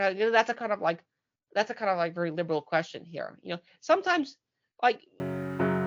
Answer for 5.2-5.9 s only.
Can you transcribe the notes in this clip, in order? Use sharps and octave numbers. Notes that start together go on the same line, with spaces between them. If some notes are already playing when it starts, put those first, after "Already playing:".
Already playing: F#2 C#3 F#3
F#2 C#3 F#3